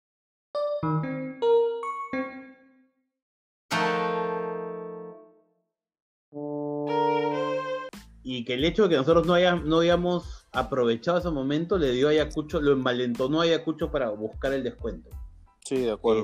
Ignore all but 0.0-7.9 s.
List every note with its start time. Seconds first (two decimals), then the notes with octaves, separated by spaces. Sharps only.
0.55 D5
0.83 D#3
1.03 C4
1.42 A#4
1.83 C#6
2.13 C4
3.71 F3 A3 D#4 A#4 F#5
6.35 D3
6.88 A#4
7.34 C5